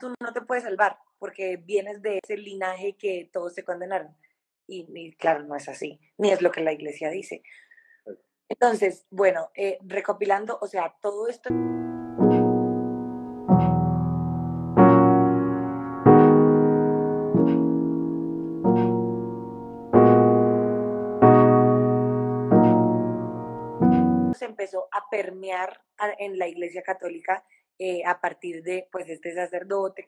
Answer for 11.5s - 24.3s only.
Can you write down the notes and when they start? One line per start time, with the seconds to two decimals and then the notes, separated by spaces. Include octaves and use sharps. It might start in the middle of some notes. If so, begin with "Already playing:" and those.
Already playing: A#2 B3 E4
12.18 A#2 F#3 B3 D#4 G#4
13.48 E2 B2 F#3
14.77 A#2 F#3 C#4 F#4
16.06 D#3 G#3 B3 F#4
17.34 E3 A#3 C#4
18.64 A#2 F#3 A#3
19.93 A#2 G#3 B3 F#4
21.22 B2 G#3 D#4 F#4
22.51 A#2 F#3 A#3 D#4
23.80 F#2 E3 B3